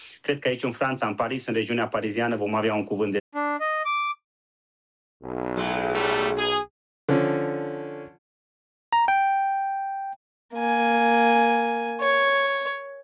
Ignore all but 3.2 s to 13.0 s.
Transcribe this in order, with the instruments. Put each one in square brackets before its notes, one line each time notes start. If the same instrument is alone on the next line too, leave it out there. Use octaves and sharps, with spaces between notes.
[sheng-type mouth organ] D4
D#5
D6
[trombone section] B1
[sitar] A2 F#3 G#3
[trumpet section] G3 A3
G#4
[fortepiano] D3 F3 C#4
[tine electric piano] A#5
G5
[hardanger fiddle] A#3 G#5
C#5